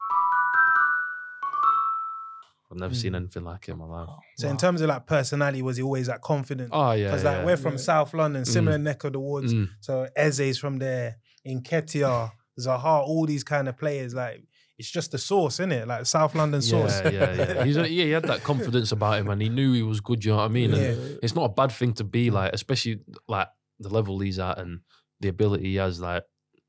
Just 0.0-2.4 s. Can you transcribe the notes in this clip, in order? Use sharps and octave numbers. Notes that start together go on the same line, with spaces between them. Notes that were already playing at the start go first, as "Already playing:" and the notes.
Already playing: C#6 E6
B5 D6
D6 F#6
E6 G6
E6
D6 F#6
C#6
D6
C#6 E6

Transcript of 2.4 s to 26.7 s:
I've never seen Mm. anything like it in my life. So in terms of like personality, was he always that confident? Oh yeah, Because like yeah. we're from South London, similar neck of the woods. Mm. So Eze's from there, Nketiah, Zaha, all these kind of players. Like it's just the sauce, isn't it? Like South London sauce. Yeah, yeah, yeah. He's a, yeah, he had that confidence about him, and he knew he was good. You know what I mean? And Yeah. it's not a bad thing to be like, especially like the level he's at and the ability he has. Like,